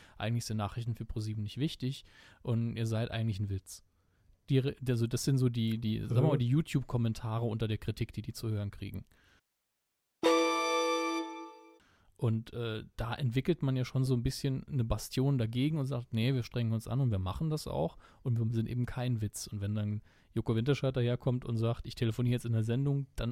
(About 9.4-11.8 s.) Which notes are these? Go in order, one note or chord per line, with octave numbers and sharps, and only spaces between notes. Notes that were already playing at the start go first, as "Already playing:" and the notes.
E4 A4 B4 D6